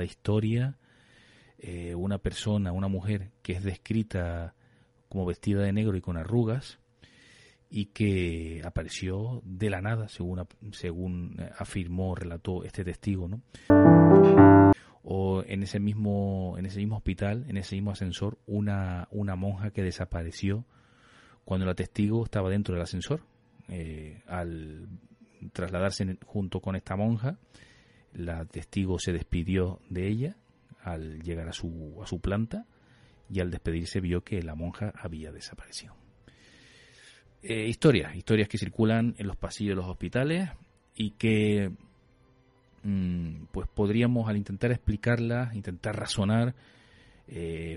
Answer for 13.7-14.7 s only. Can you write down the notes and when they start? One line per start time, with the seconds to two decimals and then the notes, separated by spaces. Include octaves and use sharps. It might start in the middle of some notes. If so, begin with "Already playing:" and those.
Already playing: G2 A3 D4
13.85 E3
14.11 G3
14.37 G2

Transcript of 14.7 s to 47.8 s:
O en ese mismo, en ese mismo hospital, en ese mismo ascensor, una, una monja que desapareció cuando la testigo estaba dentro del ascensor. Eh, al trasladarse junto con esta monja, la testigo se despidió de ella al llegar a su, a su planta y al despedirse vio que la monja había desaparecido eh, historias, historias que circulan en los pasillos de los hospitales y que mm, pues podríamos al intentar explicarlas, intentar razonar, eh,